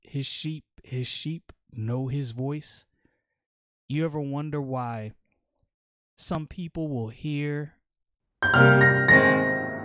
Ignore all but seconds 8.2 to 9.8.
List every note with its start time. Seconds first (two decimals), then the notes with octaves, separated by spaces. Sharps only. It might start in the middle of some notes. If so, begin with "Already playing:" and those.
8.42 G6
8.54 C3 G3 A#3 F6
8.81 A#6
9.08 D#3 G#3 C4 A#6